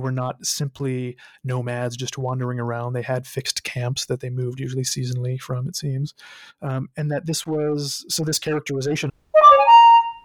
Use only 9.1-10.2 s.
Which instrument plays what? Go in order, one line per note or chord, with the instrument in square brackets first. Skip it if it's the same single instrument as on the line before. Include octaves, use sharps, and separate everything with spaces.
[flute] D#5
D6
C#5
G#5
A#5